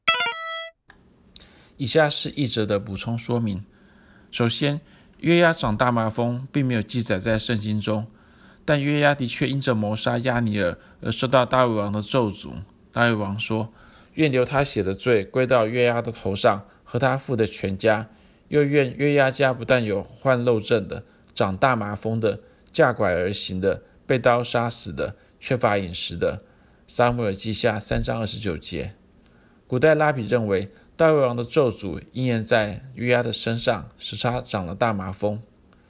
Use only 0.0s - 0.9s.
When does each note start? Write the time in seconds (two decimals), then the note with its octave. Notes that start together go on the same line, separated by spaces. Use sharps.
0.08 E5
0.14 B4
0.20 F5
0.26 A#4
0.32 E5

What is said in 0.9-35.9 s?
以下是译者的补充说明。首先，约押长大麻风并没有记载在圣经中，但约押的确因着谋杀押尼尔而受到大卫王的咒诅。大卫王说：“愿流他血的罪归到约押的头上和他父的全家，又愿约押家不但有患漏症的、长大麻风的、架拐而行的、被刀杀死的、缺乏饮食的。”撒母耳记下三章二十九节。古代拉比认为。大卫王的咒诅应验在约押的身上，使他长了大麻风。